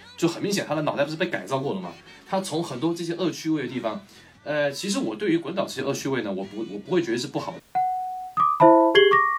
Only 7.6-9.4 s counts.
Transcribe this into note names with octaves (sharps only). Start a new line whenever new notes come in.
F#5
D6 D#6
E4 C5 E5 A5 B5
G4 G#4 G#6 C7 F#7 G7
C#6 D6 A#6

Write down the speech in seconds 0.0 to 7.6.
就很明显他的脑袋不是被改造过了嘛，他从很多这些恶趣味的地方。呃，其实我对于滚导这些恶趣味呢，我不我不会觉得是不好的。